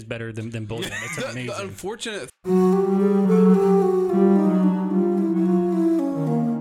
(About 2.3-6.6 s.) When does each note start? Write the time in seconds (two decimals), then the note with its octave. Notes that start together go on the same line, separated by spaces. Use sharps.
2.46 F#3 F#4
2.73 G4
2.87 G3
3.00 G#4
3.28 F#3 A4
3.54 G4
3.82 F#4
4.09 G3 F4
4.36 D#4
4.49 F#3
4.63 D4
4.91 G3 F4
5.18 E4
5.32 F#3 E4
5.46 F4
5.72 E4
5.99 C#4
6.13 D#3
6.27 A#3